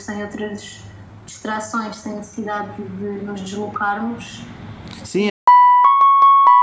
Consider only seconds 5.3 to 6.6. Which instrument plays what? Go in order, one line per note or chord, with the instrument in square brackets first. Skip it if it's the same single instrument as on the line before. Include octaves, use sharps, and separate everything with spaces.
[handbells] B5
C#6
C#6
C#6
B5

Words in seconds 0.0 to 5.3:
sem outras distrações, sem necessidade de nos deslocarmos. Sim,